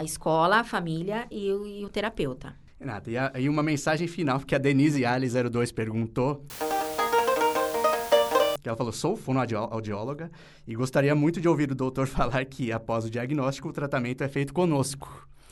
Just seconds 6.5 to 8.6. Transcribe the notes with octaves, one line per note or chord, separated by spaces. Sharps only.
D#3
G4
D#3
A#3 G#4
A#4
A#3
C5
D#3 A#4
D#3 C5
A#3
D#5
A#3
A#3 D5
D#3 C5
D5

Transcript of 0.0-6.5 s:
escola, a família e o, e o terapeuta. Renata, e, e uma mensagem final, que a Denise Ali02 perguntou,